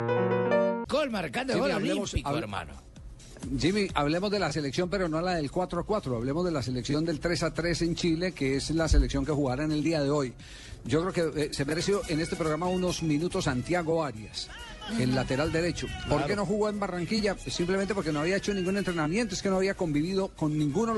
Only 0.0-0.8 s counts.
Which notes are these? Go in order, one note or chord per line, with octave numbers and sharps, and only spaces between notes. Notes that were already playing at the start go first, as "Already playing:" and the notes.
Already playing: A#2
B4
F#3
B4
A#3
D5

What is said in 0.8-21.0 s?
Col marcando Jimmy, gol olímpico, hable- hermano. Jimmy, hablemos de la selección, pero no la del 4 a 4. Hablemos de la selección del 3 a 3 en Chile, que es la selección que jugará en el día de hoy. Yo creo que eh, se mereció en este programa unos minutos Santiago Arias, el lateral derecho. ¿Por Claro. qué no jugó en Barranquilla? Simplemente porque no había hecho ningún entrenamiento, es que no había convivido con ninguno de